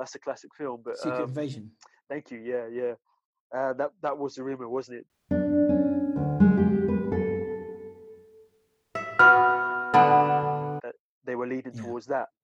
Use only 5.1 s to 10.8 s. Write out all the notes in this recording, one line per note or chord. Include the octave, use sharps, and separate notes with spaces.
D4
C#4
D2
G#3
G4
B4
A4
E5
B3 F#4 F6
D3 B3 D4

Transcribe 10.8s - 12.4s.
That they were leading yeah. towards that.